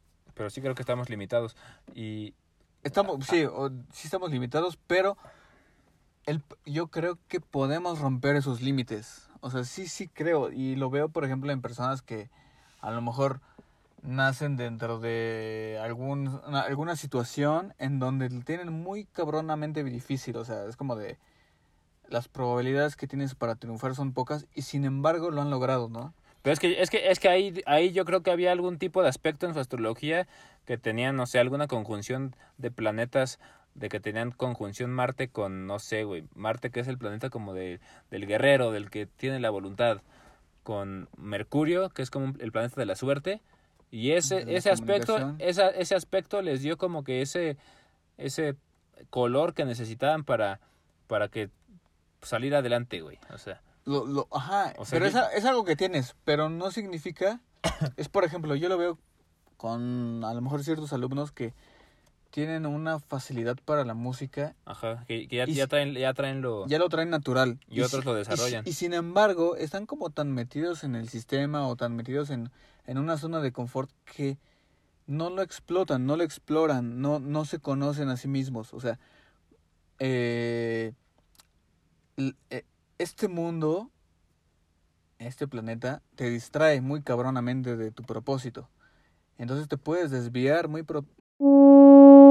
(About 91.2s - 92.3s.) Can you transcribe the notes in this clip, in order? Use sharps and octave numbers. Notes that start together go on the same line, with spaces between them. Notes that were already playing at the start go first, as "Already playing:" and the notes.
C#4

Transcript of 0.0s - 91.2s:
pero sí creo que estamos limitados y Estamos, sí, o- sí estamos limitados, pero el, yo creo que podemos romper esos límites. O sea, sí, sí creo. Y lo veo, por ejemplo, en personas que a lo mejor nacen dentro de algún, una- alguna situación en donde tienen muy cabronamente difícil. O sea, es como de las probabilidades que tienes para triunfar son pocas y sin embargo lo han logrado, ¿no? Pero es que, es que, es que ahí, ahí yo creo que había algún tipo de aspecto en su astrología que tenían, no sé, alguna conjunción de planetas, de que tenían conjunción Marte con, no sé, güey, Marte que es el planeta como de, del guerrero, del que tiene la voluntad, con Mercurio, que es como el planeta de la suerte, y ese, ese aspecto, esa, ese aspecto les dio como que ese, ese color que necesitaban para, para que salir adelante, güey, o sea. Lo, lo, ajá, O sea, pero yo- es, es algo que tienes, pero no significa, es por ejemplo, yo lo veo con a lo mejor ciertos alumnos que tienen una facilidad para la música, Ajá, que, que ya, Y ya traen, ya traen lo... ya lo traen natural. Y otros lo y desarrollan. si- Y, sin embargo, están como tan metidos en el sistema o tan metidos en, en una zona de confort que no lo explotan, no lo exploran, no, no se conocen a sí mismos. O sea, eh, eh, este mundo, este planeta, te distrae muy cabronamente de tu propósito. Entonces te puedes desviar muy, pro-